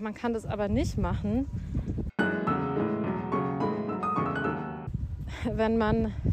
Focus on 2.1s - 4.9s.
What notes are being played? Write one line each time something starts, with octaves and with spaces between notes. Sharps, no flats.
F#2 E3 G#3 F#6
E2 C#3 F#3 E6
A2 E3 G#3
E2 B2 F#3
D#2 C#3 F#3 C#6
A2 E3 G#3 B5
G#2 F#3 E6
D#6
E2 C#3 E3 G#3 C#6
E6
F#6
D#2 D#3 F#3 E6